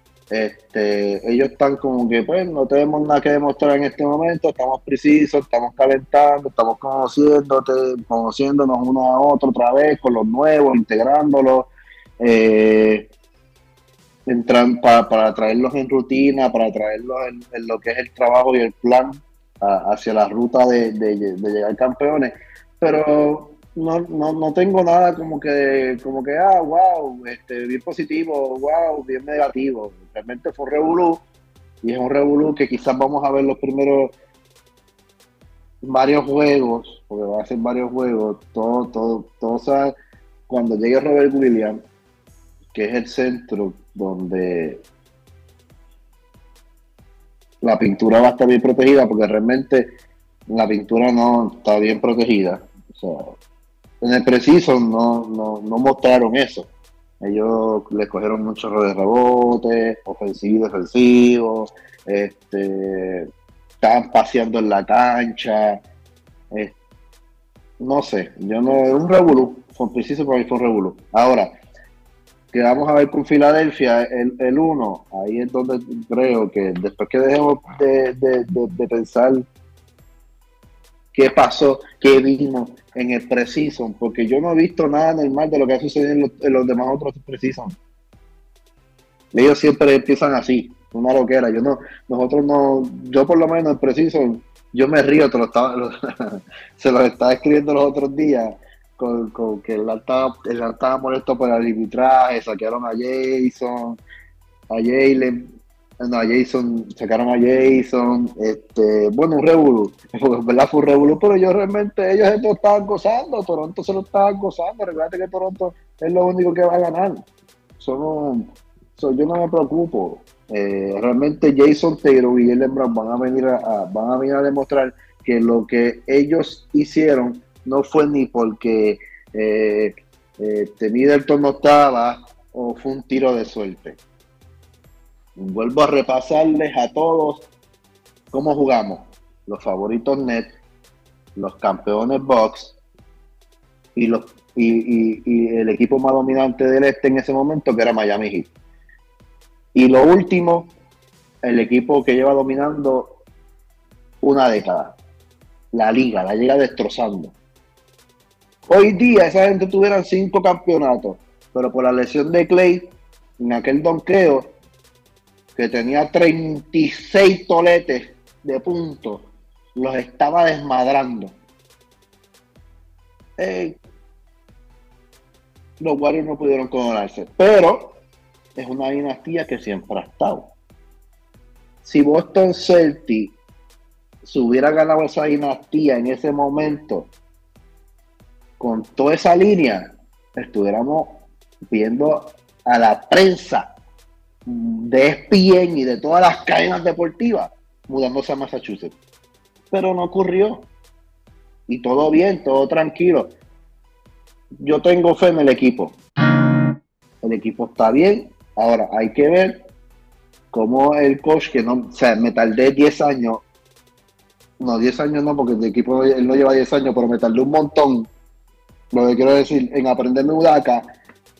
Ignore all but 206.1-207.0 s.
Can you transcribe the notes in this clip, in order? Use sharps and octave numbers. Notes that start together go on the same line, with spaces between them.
C#3 E3 F3 A#3 D4 D#4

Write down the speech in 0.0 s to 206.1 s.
Este, ellos están como que pues no tenemos nada que demostrar en este momento, estamos precisos, estamos calentando, estamos conociéndote, conociéndonos uno a otro otra vez con los nuevos, integrándolos. Eh, entran para, para traerlos en rutina, para traerlos en, lo que es el trabajo y el plan hacia la ruta de, llegar campeones. Pero no, no, no, tengo nada como que, como que, ah, wow, este, bien positivo, wow, bien negativo. Realmente fue un revolú y es un revolú que quizás vamos a ver los primeros varios juegos, porque va a ser varios juegos, todo, todo, todo, cuando llegue Robert Williams, que es el centro donde la pintura va a estar bien protegida, porque realmente la pintura no está bien protegida. O sea, en el preciso no, no, mostraron eso. Ellos les cogieron muchos de rebote, ofensivo, defensivo, este, estaban paseando en la cancha. no sé, yo no, un revolú, fue preciso para mí fue un revolú. Ahora, que vamos a ver con Filadelfia, el, el uno, ahí es donde creo que después que dejemos de, pensar qué pasó, qué vimos en el Precision, porque yo no he visto nada normal de lo que ha sucedido en los, demás otros Precision. Ellos siempre empiezan así, una loquera. Yo no, nosotros no, yo por lo menos en Precision, yo me río, te lo estaba, se los estaba escribiendo los otros días con, que el estaba, estaba molesto por el arbitraje, saquearon a Jason, a Jalen, no, a Jason, sacaron a Jason, este, bueno, un revolú, ¿verdad? Fue un revolú, pero yo realmente, ellos lo estaban gozando, Toronto se lo estaban gozando, recuerda que Toronto es lo único que va a ganar, son, yo no me preocupo, eh, realmente Jason Taylor y Jalen Brown van a venir a, van a venir a demostrar que lo que ellos hicieron no fue ni porque eh, eh, Middleton no estaba o fue un tiro de suerte. Vuelvo a repasarles a todos cómo jugamos. Los favoritos net, los campeones box y, los, y, el equipo más dominante del este en ese momento que era Miami Heat. Y lo último, el equipo que lleva dominando una década. La liga, la liga destrozando. Hoy día esa gente tuvieran cinco campeonatos, pero por la lesión de Clay, en aquel donqueo, que tenía 36 toletes de puntos, los estaba desmadrando. los Warriors no pudieron coronarse, pero es una dinastía que siempre ha estado. Si Boston Celtics se hubiera ganado esa dinastía en ese momento, con toda esa línea estuviéramos viendo a la prensa de ESPN y de todas las cadenas deportivas mudándose a Massachusetts. Pero no ocurrió. Y todo bien, todo tranquilo. Yo tengo fe en el equipo.